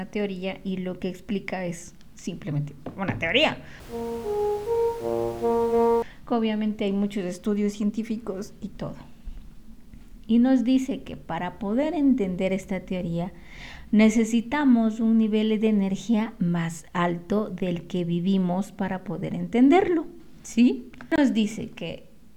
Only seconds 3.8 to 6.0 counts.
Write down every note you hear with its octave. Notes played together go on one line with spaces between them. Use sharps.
A#3
G#4
A#4
A#2
A#3
A#3